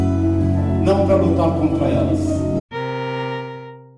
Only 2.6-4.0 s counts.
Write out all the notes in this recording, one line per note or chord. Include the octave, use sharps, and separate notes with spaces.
C3 A#4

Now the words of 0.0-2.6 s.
não para lutar contra elas.